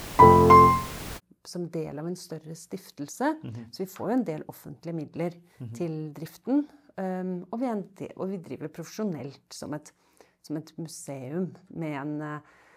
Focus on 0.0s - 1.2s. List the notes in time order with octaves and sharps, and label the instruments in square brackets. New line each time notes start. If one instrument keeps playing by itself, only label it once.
[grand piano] F2 C3 F3 A3 B5
C6